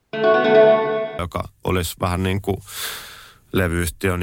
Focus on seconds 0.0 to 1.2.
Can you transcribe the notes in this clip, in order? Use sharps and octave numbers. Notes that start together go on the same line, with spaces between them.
A3
F#4
B3
A3
A3